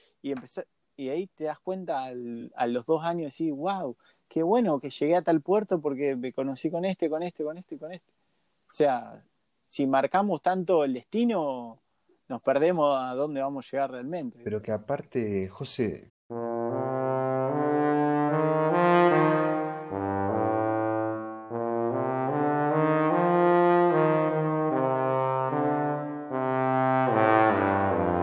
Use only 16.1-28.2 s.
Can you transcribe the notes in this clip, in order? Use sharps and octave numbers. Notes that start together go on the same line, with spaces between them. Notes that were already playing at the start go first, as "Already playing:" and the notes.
A#2
C3
D3
D#3
F3
D#3
G2
A2
A#2
C3
D3
D#3
F3
D#3
D#3
C3
D3
C3
A2
G2
F2